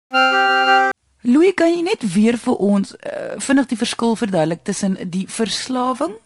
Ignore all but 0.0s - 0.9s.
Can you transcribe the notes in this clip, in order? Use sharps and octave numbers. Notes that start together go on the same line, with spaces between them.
C4 F6
G4
C4
G4